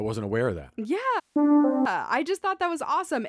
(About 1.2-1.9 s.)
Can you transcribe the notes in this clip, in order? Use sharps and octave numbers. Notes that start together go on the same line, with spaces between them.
D4
C4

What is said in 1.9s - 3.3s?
I just thought that was awesome.